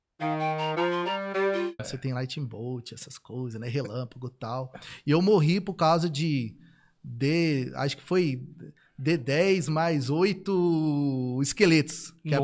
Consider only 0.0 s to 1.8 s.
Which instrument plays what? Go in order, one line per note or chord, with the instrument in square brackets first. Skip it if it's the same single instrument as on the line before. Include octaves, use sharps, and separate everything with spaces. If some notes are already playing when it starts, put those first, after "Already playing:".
[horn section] D#3 [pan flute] F5
[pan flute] G5
A#5
[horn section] F3 [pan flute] A#5
[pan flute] C6
[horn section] G3 [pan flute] A#5
[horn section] G3 [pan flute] G4
[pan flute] F4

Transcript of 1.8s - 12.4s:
É. Você tem lightning bolt, essas coisas, né? Relâmpago e tal. E eu morri por causa de. D, acho que foi D10 mais 8 esqueletos que Nossa.